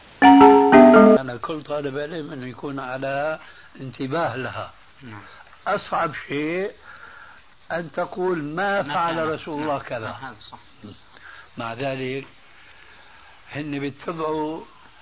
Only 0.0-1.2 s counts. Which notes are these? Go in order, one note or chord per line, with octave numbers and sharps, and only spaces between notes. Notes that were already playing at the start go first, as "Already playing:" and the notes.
C#4 F#5 A#5
G#4 F#5 A5 A#5
B3 D4 G4 E5
G#3 A4